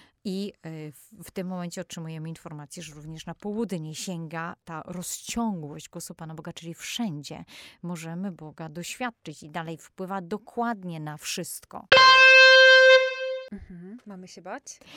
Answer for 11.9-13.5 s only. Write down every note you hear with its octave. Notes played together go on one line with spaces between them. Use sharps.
C5 C6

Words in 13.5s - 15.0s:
Mhm. Mamy się bać